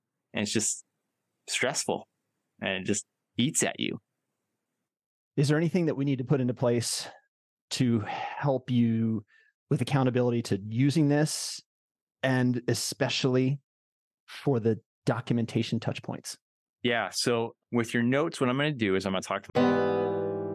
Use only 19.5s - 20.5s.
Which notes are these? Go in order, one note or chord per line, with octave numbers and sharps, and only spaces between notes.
G#2 E3 G3 B3